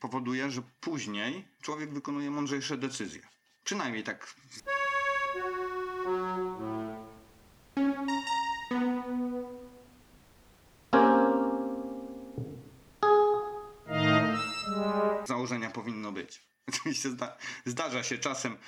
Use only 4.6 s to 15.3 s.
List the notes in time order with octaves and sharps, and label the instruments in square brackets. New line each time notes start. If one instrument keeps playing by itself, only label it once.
[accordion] C#5
F#4
F#3
A2
[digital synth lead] C#4
A#5
A#5
B3
[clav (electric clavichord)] A#3 C4 C#4 G4 A#4 G#5
G#4
[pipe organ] A2 D#3 A3 D#4 D#5 F5
E6
G3 G#3